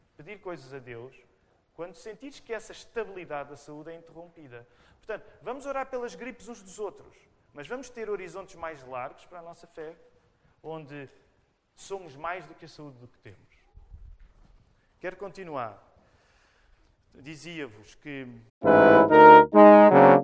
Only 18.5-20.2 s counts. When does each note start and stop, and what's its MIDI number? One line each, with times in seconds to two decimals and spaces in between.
18.63 19.02 33
18.63 19.02 44
18.63 19.02 61
18.63 19.02 64
18.63 19.02 71
19.10 19.39 38
19.10 19.39 63
19.10 19.39 70
19.54 19.87 56
19.54 19.87 63
19.91 20.16 49
19.91 20.16 54
19.91 20.16 58
19.91 20.16 60
19.91 20.16 62